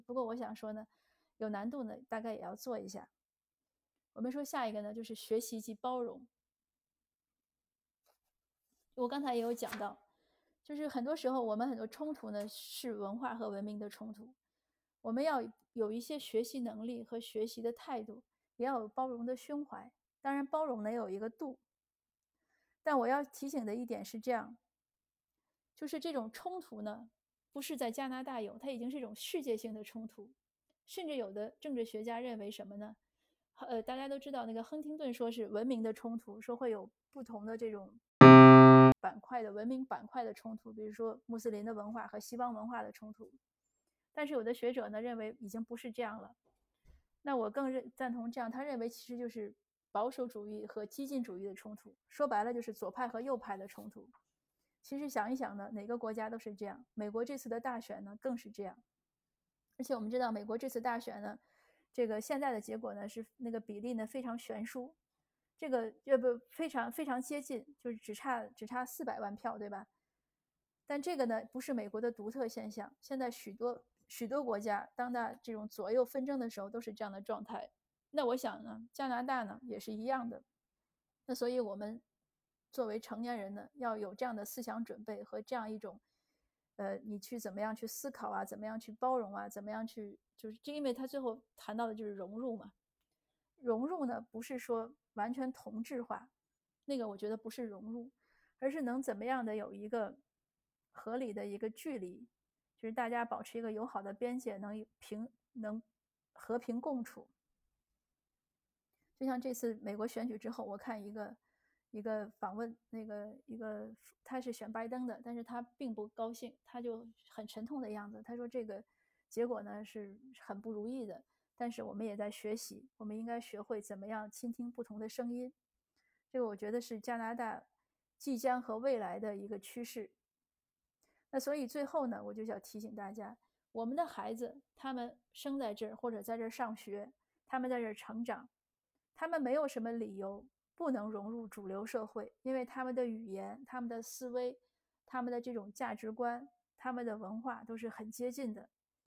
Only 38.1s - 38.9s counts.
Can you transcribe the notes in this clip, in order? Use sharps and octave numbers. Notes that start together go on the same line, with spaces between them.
C3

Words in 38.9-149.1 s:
板块的文明板块的冲突，比如说穆斯林的文化和西方文化的冲突，但是有的学者呢认为已经不是这样了。那我更认赞同这样，他认为其实就是保守主义和激进主义的冲突，说白了就是左派和右派的冲突。其实想一想呢，哪个国家都是这样，美国这次的大选呢更是这样。而且我们知道，美国这次大选呢，这个现在的结果呢是那个比例呢非常悬殊。这个呃不非常非常接近，就是只差只差四百万票，对吧？但这个呢不是美国的独特现象，现在许多许多国家当大这种左右纷争的时候都是这样的状态。那我想呢，加拿大呢也是一样的。那所以我们作为成年人呢，要有这样的思想准备和这样一种，呃，你去怎么样去思考啊，怎么样去包容啊，怎么样去就是，就因为他最后谈到的就是融入嘛。融入呢不是说。完全同质化，那个我觉得不是融入，而是能怎么样的有一个合理的一个距离，就是大家保持一个友好的边界，能平能和平共处。就像这次美国选举之后，我看一个一个访问，那个一个他是选拜登的，但是他并不高兴，他就很沉痛的样子。他说这个结果呢是很不如意的。但是我们也在学习，我们应该学会怎么样倾听不同的声音。这个我觉得是加拿大即将和未来的一个趋势。那所以最后呢，我就想提醒大家，我们的孩子他们生在这儿或者在这儿上学，他们在这儿成长，他们没有什么理由不能融入主流社会，因为他们的语言、他们的思维、他们的这种价值观、他们的文化都是很接近的。